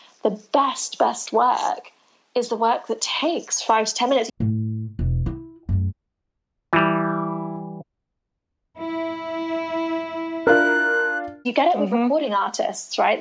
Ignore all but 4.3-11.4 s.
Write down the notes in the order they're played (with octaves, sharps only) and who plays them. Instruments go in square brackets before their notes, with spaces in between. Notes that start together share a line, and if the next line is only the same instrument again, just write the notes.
[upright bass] A2
E1
E4
F#2 A3
[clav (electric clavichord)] E3 G3 [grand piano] E4
[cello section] E4
[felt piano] D4 F4 [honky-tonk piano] A#4 [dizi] F#6